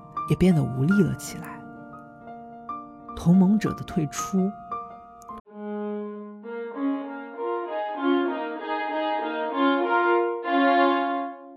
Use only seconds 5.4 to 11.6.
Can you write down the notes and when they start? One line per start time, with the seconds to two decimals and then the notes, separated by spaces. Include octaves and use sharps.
5.51 G#3
6.43 A#3
6.74 G#3 C#4
7.05 A#3
7.36 F4 A#4
7.67 D#4 G#4
7.97 C#4 F4
8.28 A#3 D#4
8.59 D#4 G#4
8.90 D#4 G#4
9.21 A#3 D#4
9.52 C#4 F4
9.83 F4 A#4
10.44 C#4 F4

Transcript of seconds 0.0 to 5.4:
也变得无力了起来。同盟者的退出，